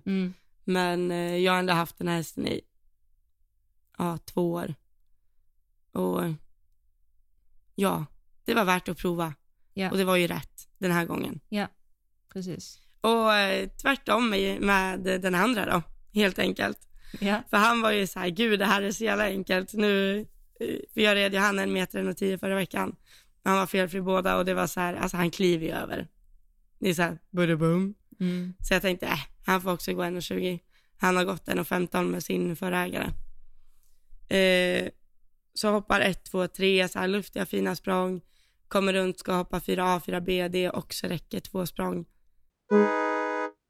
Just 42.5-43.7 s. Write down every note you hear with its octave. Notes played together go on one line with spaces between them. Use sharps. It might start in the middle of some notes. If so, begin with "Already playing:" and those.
G#3 D#4 G#4 B4